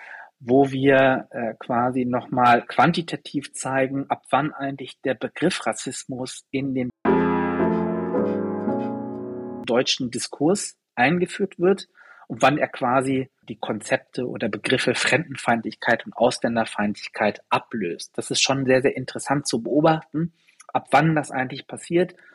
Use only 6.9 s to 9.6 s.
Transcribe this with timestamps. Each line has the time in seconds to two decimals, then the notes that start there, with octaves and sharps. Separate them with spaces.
7.05 F2 F3 G#3
7.59 F#2 F3 A3
8.13 G#2 F#3 C#4 G#4 B4
8.67 B2 A3 C#4